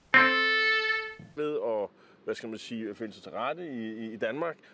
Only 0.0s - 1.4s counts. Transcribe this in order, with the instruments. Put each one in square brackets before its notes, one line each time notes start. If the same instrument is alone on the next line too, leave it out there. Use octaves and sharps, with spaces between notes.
[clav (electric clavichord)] C4 [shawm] A4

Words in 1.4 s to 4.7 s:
ved at hvad skal man sige, finde sig til rette i, i Danmark,